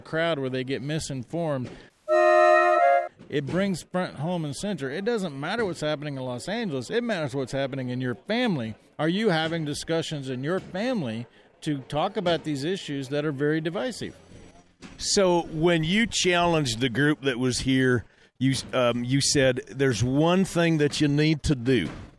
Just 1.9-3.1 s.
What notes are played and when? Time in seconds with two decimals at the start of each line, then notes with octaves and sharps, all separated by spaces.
2.09 F4 D#5 E6
2.79 C#5 F5